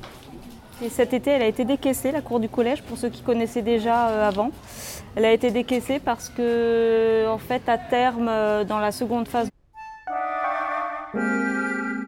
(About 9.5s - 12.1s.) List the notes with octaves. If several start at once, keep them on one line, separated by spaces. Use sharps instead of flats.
A5
D4 D#4 E5 F#5
F5 G5 C#6
G#3 A#3 C4 G4 G#5 F6